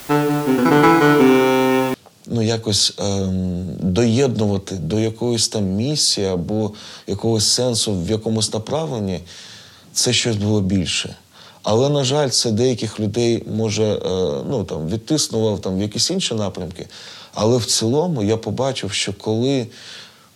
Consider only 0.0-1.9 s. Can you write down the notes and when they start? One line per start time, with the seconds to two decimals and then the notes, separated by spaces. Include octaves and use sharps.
0.09 D3
0.28 D3
0.47 C3
0.58 B2
0.65 E3
0.71 D3
0.83 E3
1.00 D3
1.20 C3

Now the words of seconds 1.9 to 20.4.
ну, якось ем, доєднувати до якоїсь там місії або якогось сенсу в якомусь направленні, це щось було більше. Але, на жаль, це деяких людей може е, ну, там, відтиснував там, в якісь інші напрямки. Але в цілому я побачив, що коли е,